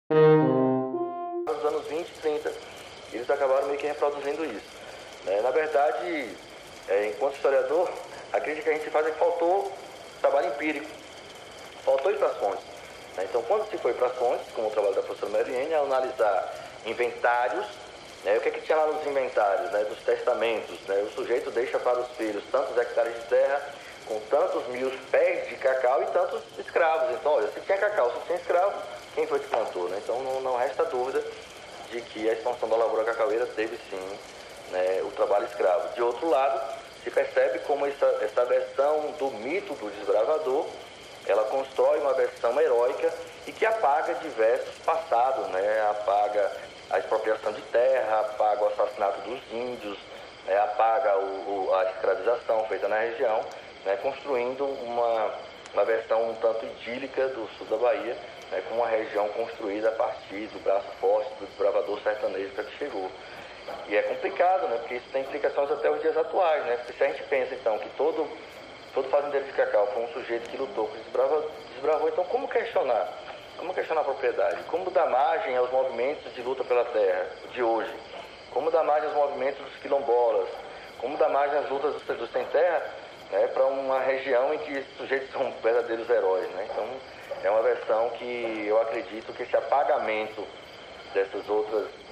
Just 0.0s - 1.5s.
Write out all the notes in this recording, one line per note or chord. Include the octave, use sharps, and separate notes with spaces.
D#3
C3
F4